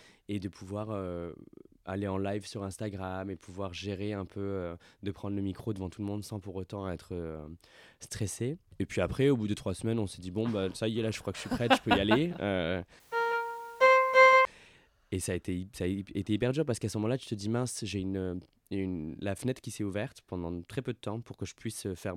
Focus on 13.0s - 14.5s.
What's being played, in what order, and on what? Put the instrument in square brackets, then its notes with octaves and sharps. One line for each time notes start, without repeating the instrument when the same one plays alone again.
[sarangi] A#4
C5
C5